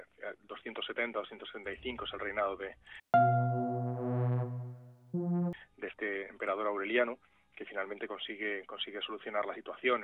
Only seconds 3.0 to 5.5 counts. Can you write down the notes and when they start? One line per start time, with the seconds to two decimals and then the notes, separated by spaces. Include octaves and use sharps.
3.14 B2 F5
5.14 F3